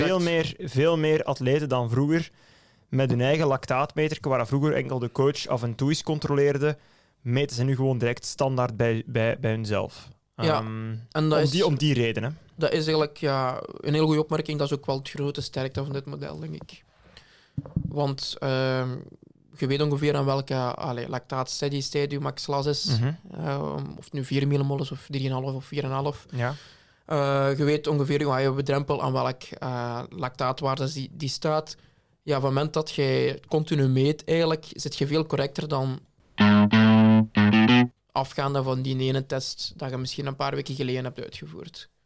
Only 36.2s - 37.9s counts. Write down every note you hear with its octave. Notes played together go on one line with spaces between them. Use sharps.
G#2
A2
G#2
A2
B2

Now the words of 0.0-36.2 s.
veel meer, veel meer atleten dan vroeger met hun eigen lactaatmeter, waar vroeger enkel de coach af en toe eens controleerde, meten ze nu gewoon direct standaard bij, bij, bij hunzelf. Ja, Ehm, En dat om, is, die, om die reden. Hè. dat is eigenlijk ja, een heel goede opmerking. Dat is ook wel het grote sterkte van dit model, denk ik. Want ehm, je weet ongeveer aan welke allee, lactaat steady state je maxlas is. Ehm, of het nu 4 millimol is of 3,5 of 4,5. Ja. Eh, je weet ongeveer hoe je bedrempel aan welk eh, lactaatwaarde die, die staat. Ja, op het moment dat je het continu meet, eigenlijk, zit je veel correcter dan